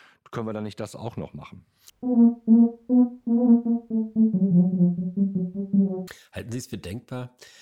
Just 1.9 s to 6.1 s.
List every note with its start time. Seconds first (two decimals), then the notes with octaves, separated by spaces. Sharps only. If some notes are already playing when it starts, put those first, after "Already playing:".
2.03 B3
2.13 A#3
2.47 A3
2.52 A#3
2.89 B3
3.27 A#3
3.37 B3
3.46 A#3
3.65 A#3
3.90 A3
4.16 A3
4.33 F#3
4.40 G3
4.51 F3
4.59 F#3
4.72 F#3
4.78 F3
4.98 F#3
5.17 G3
5.35 F#3
5.54 G3
5.73 G3
5.85 F#3